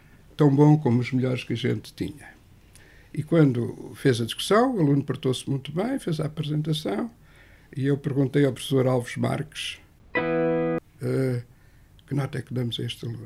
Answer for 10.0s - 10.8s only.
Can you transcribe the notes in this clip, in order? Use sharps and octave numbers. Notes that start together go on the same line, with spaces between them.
E3 B3 E4 B4